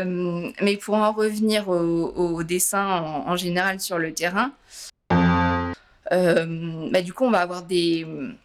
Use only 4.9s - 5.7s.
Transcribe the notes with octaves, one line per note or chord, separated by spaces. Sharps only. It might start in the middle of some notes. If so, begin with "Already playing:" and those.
F2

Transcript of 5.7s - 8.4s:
bah, du coup, on va avoir des